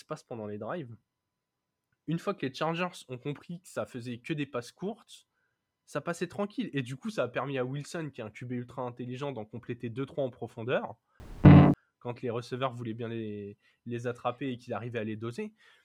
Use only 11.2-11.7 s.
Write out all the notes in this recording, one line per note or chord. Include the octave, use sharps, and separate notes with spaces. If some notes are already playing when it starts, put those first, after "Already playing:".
F#2 D3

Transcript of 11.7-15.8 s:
quand les receveurs voulaient bien les, les attraper et qu'il arrivait à les doser.